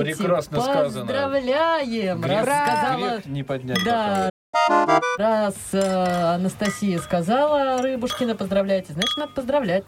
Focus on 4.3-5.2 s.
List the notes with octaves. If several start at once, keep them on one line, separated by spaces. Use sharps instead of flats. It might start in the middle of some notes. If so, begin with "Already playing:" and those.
D#5 F5 A#5
G#3 D4 F4
D#3 E4 G4 F5
B4 D6